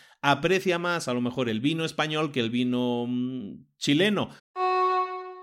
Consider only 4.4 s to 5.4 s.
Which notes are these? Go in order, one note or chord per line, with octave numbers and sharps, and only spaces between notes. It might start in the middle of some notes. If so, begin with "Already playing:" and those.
F#4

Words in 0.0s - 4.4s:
aprecia más a lo mejor el vino español que el vino mm, chileno,